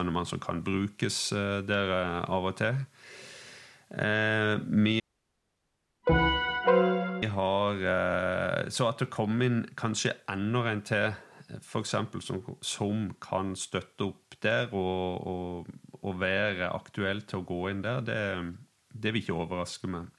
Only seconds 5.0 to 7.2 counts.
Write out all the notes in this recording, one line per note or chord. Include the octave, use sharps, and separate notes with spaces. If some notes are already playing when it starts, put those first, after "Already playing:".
C#2 E3 B4 F#5 B5
F#3 F#4 B4 C5 F5